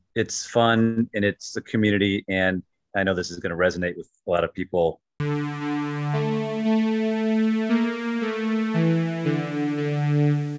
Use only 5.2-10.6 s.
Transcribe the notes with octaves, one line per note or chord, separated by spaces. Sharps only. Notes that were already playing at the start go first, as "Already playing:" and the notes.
Already playing: D3
D3
A3
A3
A#3
A3
E3
D3
D3